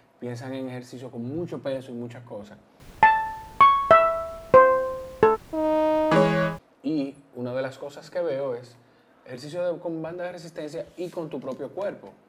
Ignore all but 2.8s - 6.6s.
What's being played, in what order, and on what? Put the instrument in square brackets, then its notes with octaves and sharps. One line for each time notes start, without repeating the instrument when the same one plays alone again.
[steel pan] A5
C#6
E5
C5
A4
[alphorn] D#4
[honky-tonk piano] E3 G#3 C#5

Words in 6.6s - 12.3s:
Y una de las cosas que veo es ejercicio de- con banda de resistencia y con tu propio cuerpo,